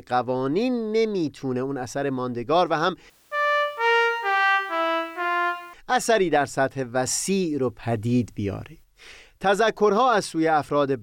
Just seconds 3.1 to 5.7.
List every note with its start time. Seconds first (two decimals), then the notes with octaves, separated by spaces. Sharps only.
3.33 D5
3.79 A#4
4.25 G4
4.71 E4
5.18 F4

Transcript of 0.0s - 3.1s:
قوانین نمی‌تونه اون اثر ماندگار و هم